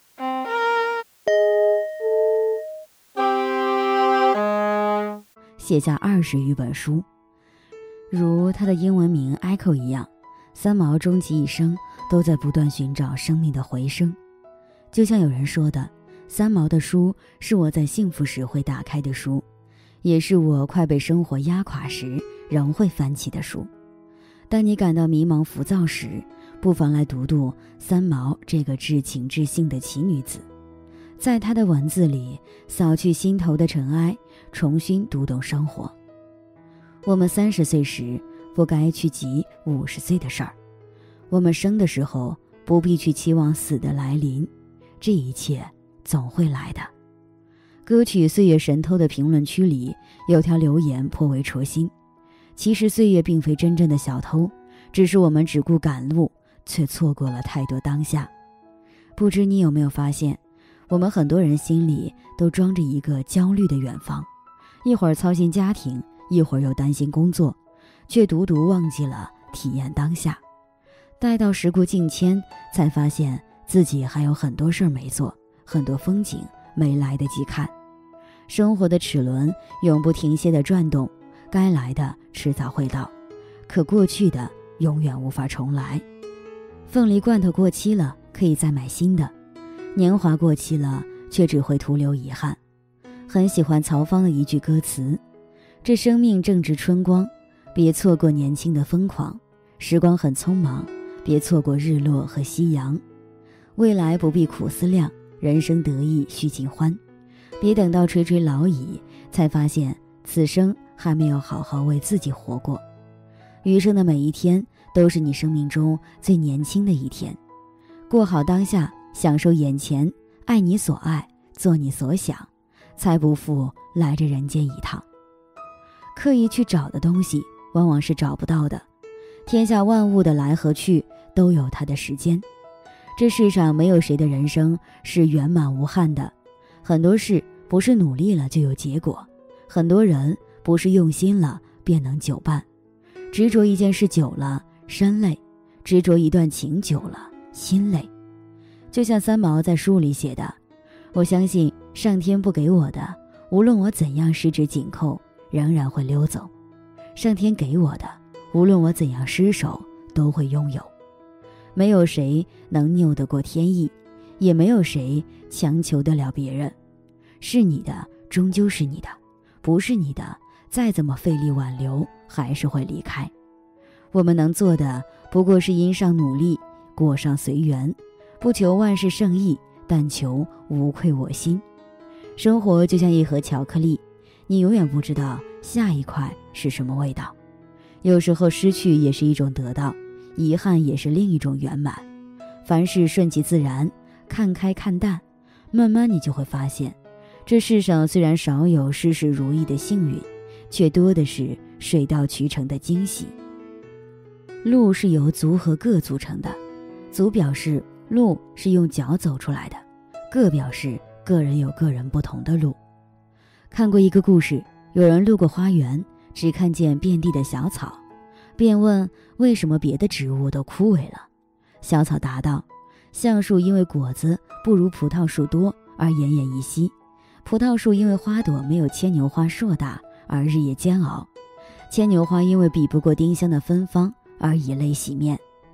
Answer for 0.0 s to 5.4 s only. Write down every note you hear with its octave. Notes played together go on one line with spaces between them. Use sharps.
C4
A#4
G#4 D#5
A4
C4 G4
G#3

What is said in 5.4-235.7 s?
写下二十余本书。如他的英文名 Echo 一样，三毛终其一生都在不断寻找生命的回声。就像有人说的。三毛的书是我在幸福时会打开的书，也是我快被生活压垮时仍会翻起的书。当你感到迷茫浮躁时，不妨来读读三毛这个至情至性的奇女子，在她的文字里扫去心头的尘埃，重新读懂生活。我们三十岁时不该去急五十岁的事儿，我们生的时候不必去期望死的来临，这一切。总会来的。歌曲《岁月神偷》的评论区里有条留言颇为戳心。其实岁月并非真正的小偷，只是我们只顾赶路，却错过了太多当下。不知你有没有发现，我们很多人心里都装着一个焦虑的远方，一会儿操心家庭，一会儿又担心工作，却独独忘记了体验当下。待到时过境迁，才发现自己还有很多事儿没做。很多风景没来得及看，生活的齿轮永不停歇的转动，该来的迟早会到，可过去的永远无法重来。凤梨罐头过期了，可以再买新的；年华过期了，却只会徒留遗憾。很喜欢曹芳的一句歌词：“这生命正值春光，别错过年轻的疯狂。时光很匆忙，别错过日落和夕阳。未来不必苦思量。”人生得意须尽欢，别等到垂垂老矣，才发现此生还没有好好为自己活过。余生的每一天都是你生命中最年轻的一天，过好当下，享受眼前，爱你所爱，做你所想，才不负来这人间一趟。刻意去找的东西，往往是找不到的。天下万物的来和去，都有它的时间。这世上没有谁的人生是圆满无憾的，很多事不是努力了就有结果，很多人不是用心了便能久伴。执着一件事久了身累，执着一段情久了心累。就像三毛在书里写的：“我相信上天不给我的，无论我怎样十指紧扣，仍然会溜走；上天给我的，无论我怎样失手，都会拥有。”没有谁能拗得过天意，也没有谁强求得了别人。是你的，终究是你的；不是你的，再怎么费力挽留，还是会离开。我们能做的，不过是因上努力，过上随缘，不求万事胜意，但求无愧我心。生活就像一盒巧克力，你永远不知道下一块是什么味道。有时候失去也是一种得到。遗憾也是另一种圆满，凡事顺其自然，看开看淡，慢慢你就会发现，这世上虽然少有事事如意的幸运，却多的是水到渠成的惊喜。路是由足和个组成的，足表示路是用脚走出来的，个表示个人有个人不同的路。看过一个故事，有人路过花园，只看见遍地的小草。便问为什么别的植物都枯萎了？小草答道：“橡树因为果子不如葡萄树多而奄奄一息，葡萄树因为花朵没有牵牛花硕大而日夜煎熬。牵牛花因为比不过丁香的芬芳而以泪洗面。